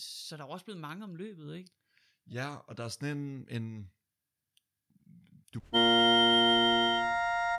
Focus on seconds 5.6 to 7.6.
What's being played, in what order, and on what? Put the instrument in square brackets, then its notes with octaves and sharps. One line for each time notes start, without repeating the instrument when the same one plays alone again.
[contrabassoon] A#2 [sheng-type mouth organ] F5 A#5 [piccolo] G7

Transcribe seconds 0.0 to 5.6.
så der er også blevet mange om løbet, ikke? Ja, og der er sådan en, en du